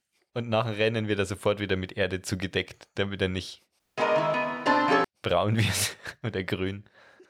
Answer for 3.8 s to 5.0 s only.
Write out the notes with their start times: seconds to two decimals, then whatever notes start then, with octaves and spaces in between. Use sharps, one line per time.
3.98 G#3 B3 D4 A4 A#4 D#5
4.16 D#3 E4
4.34 B3
4.66 B2 C4 D4 C5 A5
4.88 F3 C#4 G4 A4 C#5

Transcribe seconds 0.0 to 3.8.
Und nach dem Rennen wird er sofort wieder mit Erde zugedeckt, damit er nicht